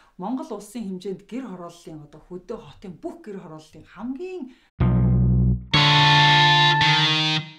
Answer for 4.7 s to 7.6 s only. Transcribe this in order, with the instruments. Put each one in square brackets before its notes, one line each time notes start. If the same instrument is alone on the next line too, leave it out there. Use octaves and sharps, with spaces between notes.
[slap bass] B1 F3
[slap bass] D3 [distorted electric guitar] F4 C#5 [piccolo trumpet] A5
[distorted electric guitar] D#3